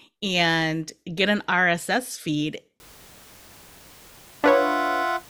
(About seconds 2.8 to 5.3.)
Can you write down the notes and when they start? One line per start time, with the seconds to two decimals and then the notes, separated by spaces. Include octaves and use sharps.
4.44 D4 F4 B4 C#5 E5 F#5